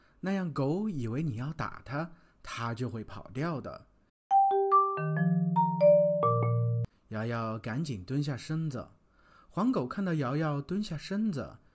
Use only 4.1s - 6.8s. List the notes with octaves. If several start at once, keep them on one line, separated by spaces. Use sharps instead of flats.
G5
G4
D6
D#3
F3
A#5
D5
A#2
A#2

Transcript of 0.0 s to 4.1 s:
那样狗以为你要打它，它就会跑掉的。